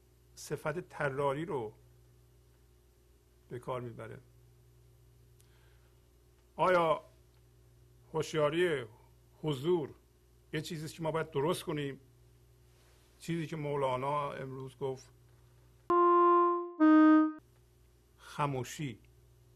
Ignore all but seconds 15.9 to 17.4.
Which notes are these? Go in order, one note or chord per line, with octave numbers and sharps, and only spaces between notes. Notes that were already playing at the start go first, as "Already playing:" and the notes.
Already playing: F4
D#4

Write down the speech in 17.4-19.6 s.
خموشی.